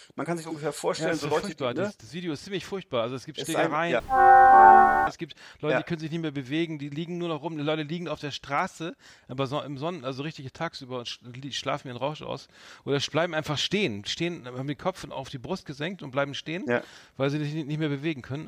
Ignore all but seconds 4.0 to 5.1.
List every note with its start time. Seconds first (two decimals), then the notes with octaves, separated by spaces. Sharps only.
4.11 C4 F#4 G5
4.52 A3 D4 F#4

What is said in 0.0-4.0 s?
man kann sich ungefähr Ja, vorstellen, ist so ja Leute, furchtbar. die, ne? das, das Video ist ziemlich furchtbar. Also es gibt Ist Schlägereien, ja.